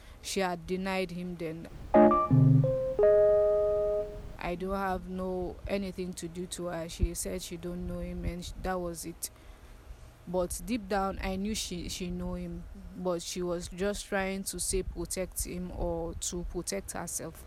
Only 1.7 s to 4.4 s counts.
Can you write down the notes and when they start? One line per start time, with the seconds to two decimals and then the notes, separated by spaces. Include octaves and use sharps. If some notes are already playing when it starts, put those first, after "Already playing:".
1.94 A3 D4 F4 C#5 D#5 G#5
2.11 D6
2.31 B2 D3 C4
2.64 C5
2.99 G#4 D#5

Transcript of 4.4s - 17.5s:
I don't have no anything to do to her. She said she don't know him and that was it. But deep down i knew she she know him. Mm-hmm. but she was just trying to say protect him or to protect herself.